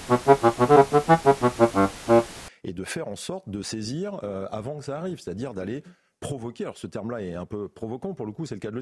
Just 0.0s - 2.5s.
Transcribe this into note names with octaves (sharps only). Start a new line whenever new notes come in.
B2
C#3
A#2
B2
D3
C#3
D3
E3
C#3
B2
A#2
G2
A#2